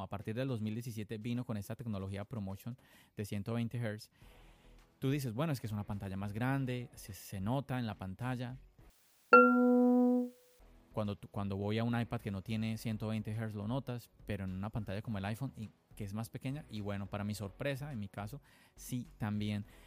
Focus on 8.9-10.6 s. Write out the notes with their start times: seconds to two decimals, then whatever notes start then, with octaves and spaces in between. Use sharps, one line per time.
9.33 B3 B4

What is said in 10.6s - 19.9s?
Cuando, cuando voy a un iPad que no tiene 120 Hz lo notas, pero en una pantalla como el iPhone, que es más pequeña, y bueno, para mi sorpresa, en mi caso, sí también